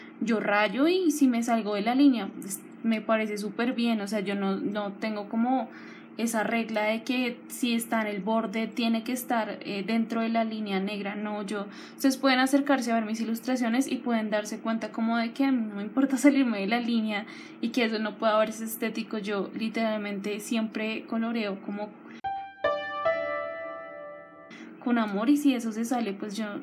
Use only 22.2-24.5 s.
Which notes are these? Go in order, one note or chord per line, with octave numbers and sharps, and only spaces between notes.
G5
D5
E5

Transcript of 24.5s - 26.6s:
con amor y si eso se sale pues yo